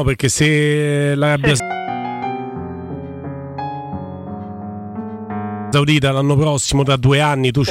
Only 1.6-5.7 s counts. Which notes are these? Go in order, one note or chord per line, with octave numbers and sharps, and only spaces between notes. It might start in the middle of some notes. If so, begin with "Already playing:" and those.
Already playing: F#3 F5
F#5
B2 G5
G#5
C3 G5
F2
C#3
C#3
D3 G#5
F#2
G#2
G#2
A3
G#2